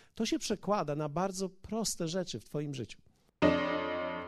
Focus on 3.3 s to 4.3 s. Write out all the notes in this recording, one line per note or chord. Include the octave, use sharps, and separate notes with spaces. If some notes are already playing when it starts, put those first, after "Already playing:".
F2 D4 C#5 D#5 E7